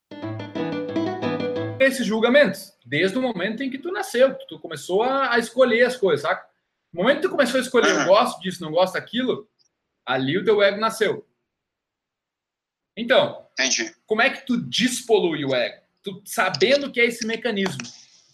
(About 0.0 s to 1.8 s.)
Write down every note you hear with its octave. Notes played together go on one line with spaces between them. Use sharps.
D4
A2 E4
D4
E3 B3 D4 E4
D4
A2
E4
F#4
E3 B3 D4 E4
D4
A2 E4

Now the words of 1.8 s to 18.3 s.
esses julgamentos, desde o momento em que tu nasceu, tu começou a, escolher as coisas, saca? No momento que tu começou a escolher, eu gosto disso, não gosto daquilo, ali o teu ego nasceu. Então, Entendi. como é que tu despolui o ego? Tu sabendo que é esse mecanismo,